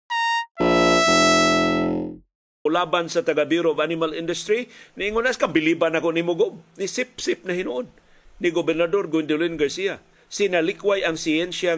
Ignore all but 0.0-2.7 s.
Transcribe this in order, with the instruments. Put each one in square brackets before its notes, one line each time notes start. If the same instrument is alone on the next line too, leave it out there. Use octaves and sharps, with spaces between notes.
[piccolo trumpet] A#5
[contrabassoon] A#1 [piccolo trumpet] E5
[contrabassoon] F1